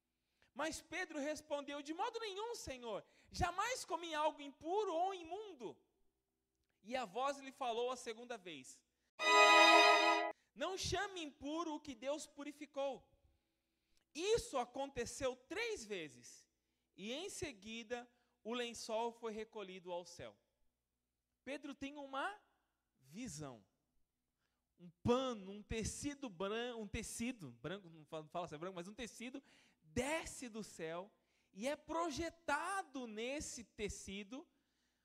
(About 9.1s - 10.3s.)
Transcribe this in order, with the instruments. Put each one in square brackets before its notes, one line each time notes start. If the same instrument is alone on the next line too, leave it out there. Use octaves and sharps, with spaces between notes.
[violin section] E4 G#4 D#5 F5 B5 D#6